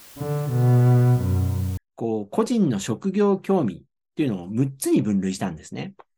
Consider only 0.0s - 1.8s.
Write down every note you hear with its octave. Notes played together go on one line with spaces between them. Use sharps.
D3
B2
F#2